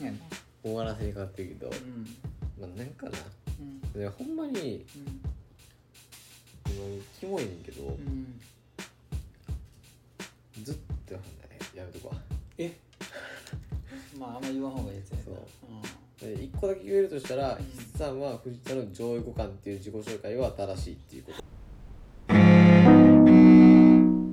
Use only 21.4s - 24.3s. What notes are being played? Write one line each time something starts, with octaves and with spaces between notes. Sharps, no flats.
G#2 F3
B3 D#4
F#3